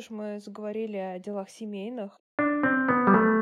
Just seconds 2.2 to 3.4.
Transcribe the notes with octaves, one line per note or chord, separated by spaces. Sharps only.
D4
C4
B3
G3
A3